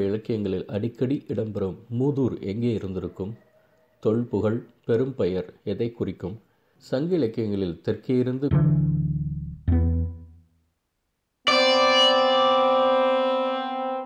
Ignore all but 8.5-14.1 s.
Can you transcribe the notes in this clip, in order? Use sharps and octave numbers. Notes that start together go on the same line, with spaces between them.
D1 D3 E3
E2 B3
B3 C4 D5